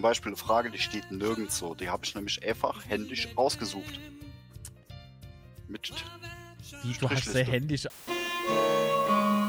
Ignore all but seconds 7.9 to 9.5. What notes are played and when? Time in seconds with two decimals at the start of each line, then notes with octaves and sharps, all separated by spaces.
8.07 F4
8.46 D#3 A3 C#5 C#6
9.05 G#3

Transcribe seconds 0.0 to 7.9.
Beispiel eine Frage, die steht nirgends so. Die habe ich nämlich einfach händisch ausgesucht. Mit Wie, du hast sie händisch